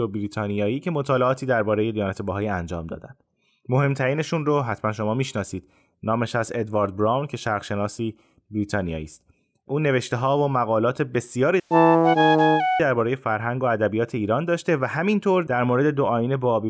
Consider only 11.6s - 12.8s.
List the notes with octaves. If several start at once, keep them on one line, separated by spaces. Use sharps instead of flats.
E3 A5
F#5
D#3 G#5
G#5
F#5